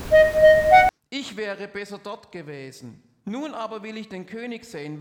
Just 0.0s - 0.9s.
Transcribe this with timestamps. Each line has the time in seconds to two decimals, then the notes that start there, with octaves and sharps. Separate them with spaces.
0.12 D#5
0.42 D#5
0.71 F#5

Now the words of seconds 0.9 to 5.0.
Ich wäre besser dort gewesen. Nun aber will ich den König sehen.